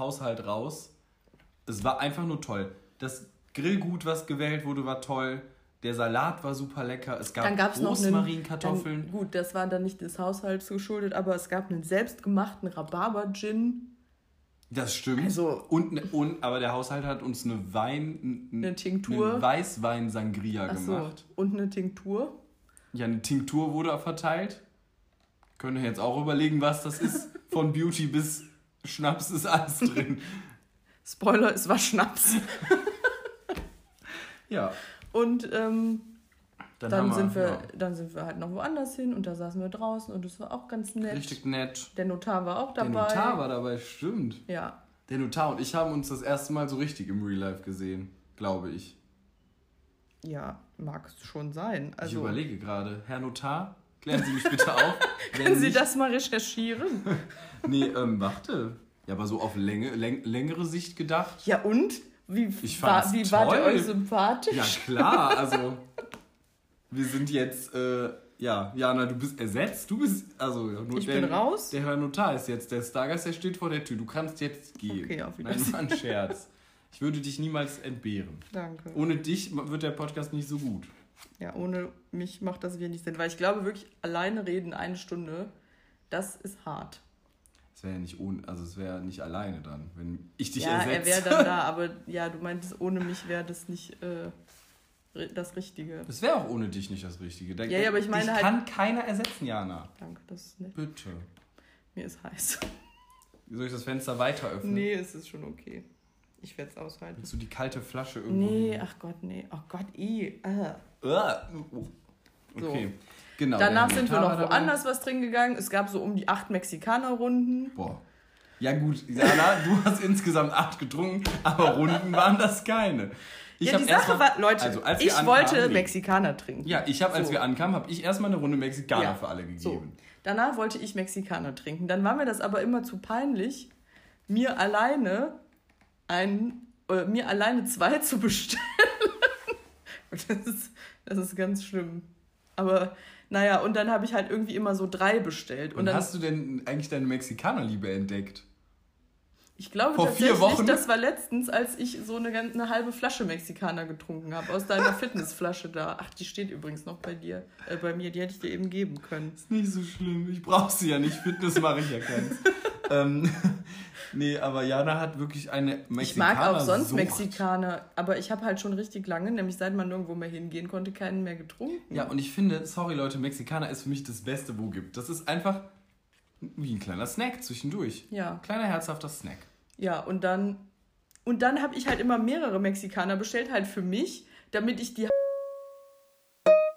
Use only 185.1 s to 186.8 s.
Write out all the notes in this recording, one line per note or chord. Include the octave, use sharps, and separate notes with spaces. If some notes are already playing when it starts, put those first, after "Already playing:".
Already playing: C#5
D#5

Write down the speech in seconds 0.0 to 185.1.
Haushalt raus. Es war einfach nur toll. Das Grillgut, was gewählt wurde, war toll. Der Salat war super lecker. Es gab dann gab's Rosmarinkartoffeln. Dann, gut, das war dann nicht des Haushalts geschuldet, aber es gab einen selbstgemachten Rhabarber-Gin. Das stimmt. Also, und, und, aber der Haushalt hat uns eine Wein. Eine Tinktur. Eine Weißwein-Sangria gemacht. So. Und eine Tinktur. Ja, eine Tinktur wurde verteilt. Könnt ihr jetzt auch überlegen, was das ist. Von Beauty bis Schnaps ist alles drin. Spoiler, es war Schnaps. ja. Und ähm, dann, dann sind wir, ja. dann sind wir halt noch woanders hin und da saßen wir draußen und es war auch ganz nett. Richtig nett. Der Notar war auch dabei. Der Notar war dabei, stimmt. Ja. Der Notar und ich haben uns das erste Mal so richtig im Real Life gesehen, glaube ich. Ja, mag es schon sein. Also, ich überlege gerade, Herr Notar, klären Sie mich bitte auf. Können Sie das mal recherchieren? nee, ähm, warte. Ja, aber so auf Länge, läng längere Sicht gedacht. Ja, und? Wie, ich war, wie wart ihr euch sympathisch? Ja, klar, also wir sind jetzt, äh, ja, Jana, du bist ersetzt, du bist, also ich der, bin raus. Der Herr Notar ist jetzt der Stargast, der steht vor der Tür, du kannst jetzt gehen. Okay, auf Wiedersehen. Nein, war ein Scherz. Ich würde dich niemals entbehren. Danke. Ohne dich wird der Podcast nicht so gut. Ja, ohne mich macht das wenig Sinn, weil ich glaube wirklich, alleine reden eine Stunde, das ist hart. Es wäre ja nicht ohne, also es wäre nicht alleine dann, wenn ich dich ja, ersetze. Ja, er wäre dann da, aber ja, du meintest, ohne mich wäre das nicht äh, das Richtige. Es wäre auch ohne dich nicht das Richtige. Da, ja, ja, aber ich meine dich halt. kann keiner ersetzen, Jana. Danke, das ist nett. Bitte. Mir ist heiß. Soll ich das Fenster weiter öffnen? Nee, es ist schon okay. Ich werde es aushalten. Willst du die kalte Flasche irgendwo? Nee, hin? ach Gott, nee. Oh Gott, eh. Uh. Uh. Okay. So. Genau. Danach sind wir noch woanders was drin gegangen. Es gab so um die acht Mexikaner-Runden. Boah. Ja gut, Jana, du hast insgesamt acht getrunken, aber Runden waren das keine. Ich ja, die Sache mal, war, Leute, also, ich ankamen, wollte. Mexikaner trinken. Ja, ich habe, als so. wir ankamen, habe ich erstmal eine Runde Mexikaner ja. für alle gegeben. So. Danach wollte ich Mexikaner trinken. Dann war mir das aber immer zu peinlich, mir alleine ein, äh, mir alleine zwei zu bestellen. das, ist, das ist ganz schlimm. Aber naja, und dann habe ich halt irgendwie immer so drei bestellt. Und, und dann, hast du denn eigentlich deine Mexikanerliebe entdeckt? Ich glaube Vor tatsächlich, vier Wochen? das war letztens, als ich so eine, eine halbe Flasche Mexikaner getrunken habe, aus deiner Fitnessflasche da. Ach, die steht übrigens noch bei dir, äh, bei mir, die hätte ich dir eben geben können. Ist nicht so schlimm, ich brauche sie ja nicht, Fitness mache ich ja keins. ähm, nee, aber Jana hat wirklich eine Mexikaner. Ich mag auch sonst Sucht. Mexikaner, aber ich habe halt schon richtig lange, nämlich seit man nirgendwo mehr hingehen konnte, keinen mehr getrunken. Ja, und ich finde, sorry Leute, Mexikaner ist für mich das Beste, wo gibt. Das ist einfach wie ein kleiner Snack zwischendurch. Ja. Kleiner herzhafter Snack. Ja, und dann und dann habe ich halt immer mehrere Mexikaner bestellt, halt für mich, damit ich die